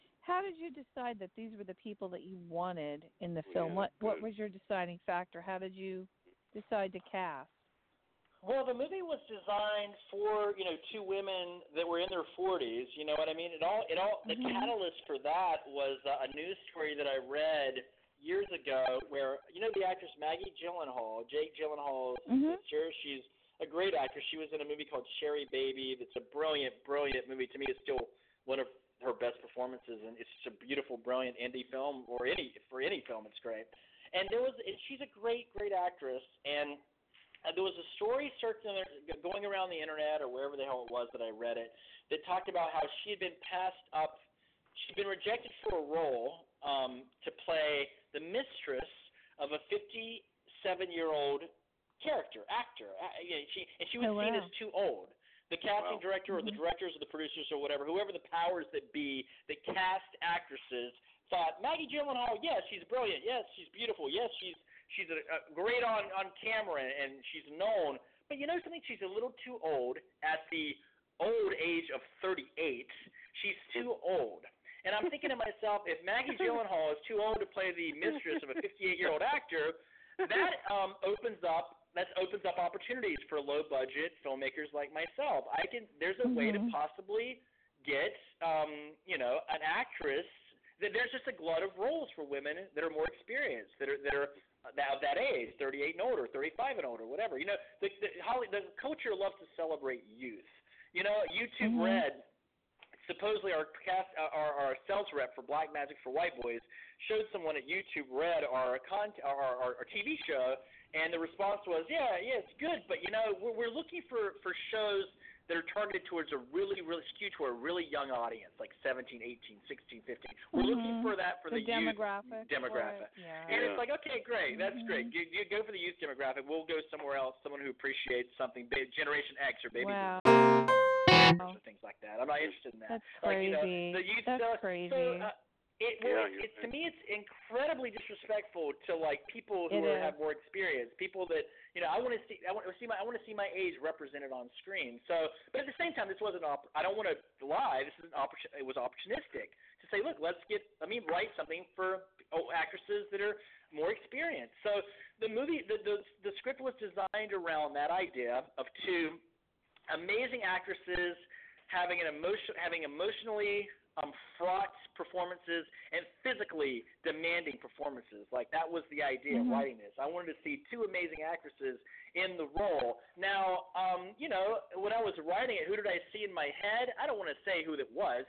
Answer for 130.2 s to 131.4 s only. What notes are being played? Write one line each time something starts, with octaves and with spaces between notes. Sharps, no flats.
C3 A#3
C5
E3 F#4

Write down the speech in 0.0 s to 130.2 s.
how did you decide that these were the people that you wanted in the film? Yeah, what what was your deciding factor? How did you decide to cast? Well, the movie was designed for you know two women that were in their 40s. You know what I mean? It all it all the Mhm. catalyst for that was uh, a news story that I read years ago where you know the actress Maggie Gyllenhaal, Jake Gyllenhaal's Mhm. sister. She's a great actress. She was in a movie called Sherrybaby. That's a brilliant, brilliant movie. To me, it's still one of her best performances, and it's just a beautiful, brilliant indie film, or any for any film, it's great. And there was, and she's a great, great actress, and uh, there was a story circulating, going around the internet or wherever the hell it was that I read it, that talked about how she had been passed up. She'd been rejected for a role um, to play the mistress of a 57-year-old character, actor. Uh, you know, she and she was Oh, seen as too old. The casting Wow. director or the Mhm. directors or the producers or whatever, whoever the powers that be that cast actresses thought Maggie Gyllenhaal, yes, she's brilliant, yes, she's beautiful, yes, she's she's a, a great on on camera and she's known. But you know something? She's a little too old at the old age of 38. She's too old. And I'm thinking to myself, if Maggie Gyllenhaal is too old to play the mistress of a 58 year old actor, that um, opens up that opens up opportunities for low budget filmmakers like myself. I can there's a way to Mhm. possibly get um, you know an actress that there's just a glut of roles for women that are more experienced, that are that are that of that age, 38 and older, 35 and older, whatever. You know, the the, Holly, the culture loves to celebrate youth. You know, YouTube Mhm. Red supposedly our cast uh, our, our sales rep for Black Magic for White Boys showed someone at YouTube Red our con our, our, our TV show, and the response was, yeah, yeah, it's good, but you know, we're, we're looking for for shows that are targeted towards a really, really skewed to a really young audience, like 17, 18, 16, 15. We're looking Mhm. for that for the, the demographic. youth demographic. it, Yeah. And Yeah. it's like, okay, great, that's Mhm. great. You, you go for the youth demographic. We'll go somewhere else. Someone who appreciates something, Generation X or baby Wow.